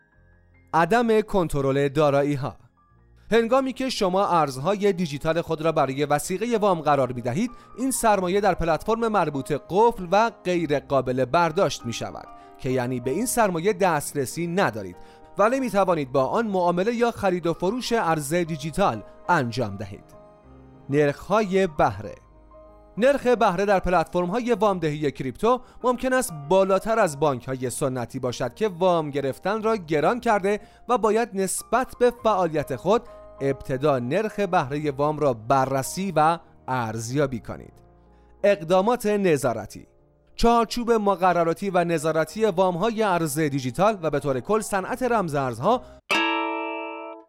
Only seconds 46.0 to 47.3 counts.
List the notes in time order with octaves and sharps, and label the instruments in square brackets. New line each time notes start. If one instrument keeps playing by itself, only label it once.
[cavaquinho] E4 A4 [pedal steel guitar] D5 E5 A#5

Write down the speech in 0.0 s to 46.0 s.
عدم کنترل دارایی ها هنگامی که شما ارزهای دیجیتال خود را برای وسیقه وام قرار می دهید این سرمایه در پلتفرم مربوطه قفل و غیر قابل برداشت می شود که یعنی به این سرمایه دسترسی ندارید ولی می توانید با آن معامله یا خرید و فروش ارز دیجیتال انجام دهید. نرخ‌های بهره نرخ بهره در پلتفرم های وامدهی کریپتو ممکن است بالاتر از بانک های سنتی باشد که وام گرفتن را گران کرده و باید نسبت به فعالیت خود ابتدا نرخ بهره وام را بررسی و ارزیابی کنید. اقدامات نظارتی چارچوب مقرراتی و نظارتی وام های ارز دیجیتال و به طور کل صنعت رمزارزها